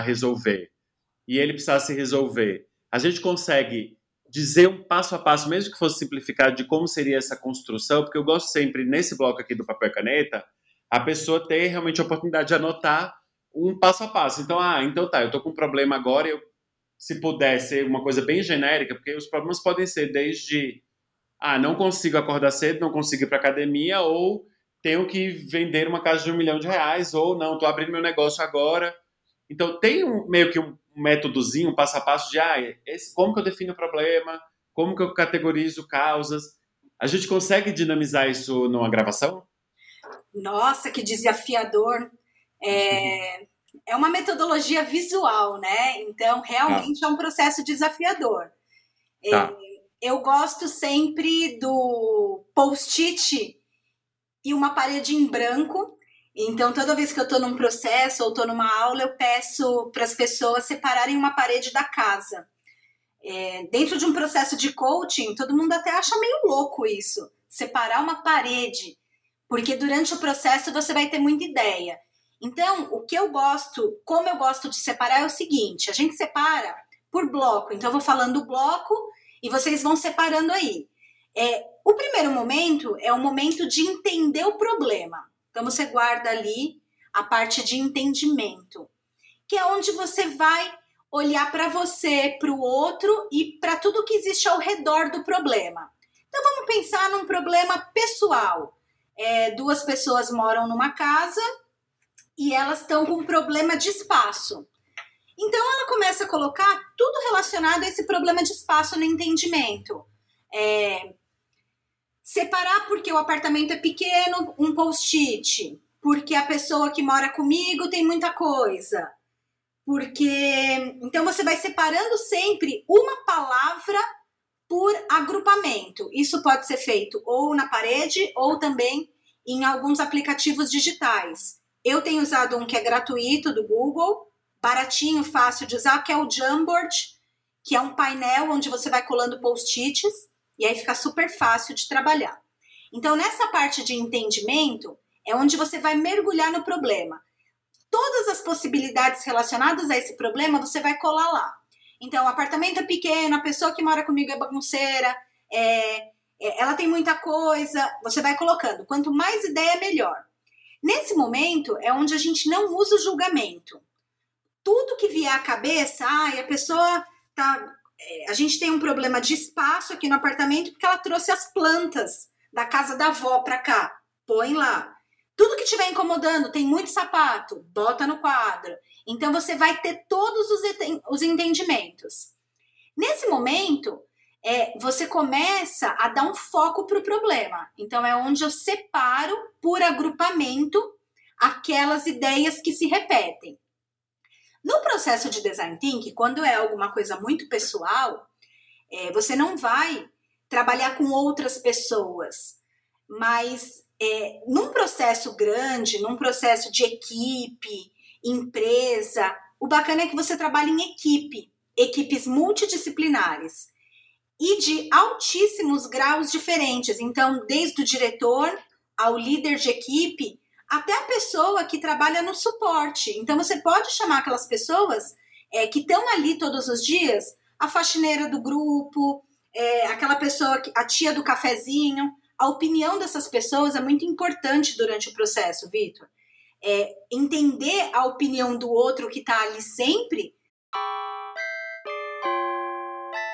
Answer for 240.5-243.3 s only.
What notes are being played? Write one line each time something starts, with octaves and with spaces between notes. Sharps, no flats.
G#4 G5 B5 C#6 D6 E6
E5 G6 B6 C7
G#4 D5 D6 C7
F4 C#5 G5 C6
E5 A5 A6 B6